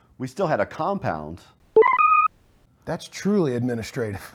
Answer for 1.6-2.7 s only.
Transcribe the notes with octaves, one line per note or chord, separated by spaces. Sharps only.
A4
B5
C6
B5
D#6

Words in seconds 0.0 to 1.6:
we still had a compound.